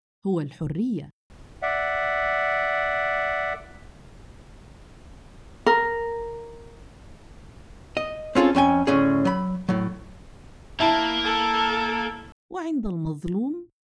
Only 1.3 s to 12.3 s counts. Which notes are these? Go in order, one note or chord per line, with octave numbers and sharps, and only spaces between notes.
D5 E5 F#5
A#4
D#5
C4 C#4 F4 G#4 A4
F2 C#4 G5 G#5
D2 A2 C#4 G#4
F#3 B5
A2 F#3
A#3 E4 A5
A4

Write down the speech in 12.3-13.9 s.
وعند المظلوم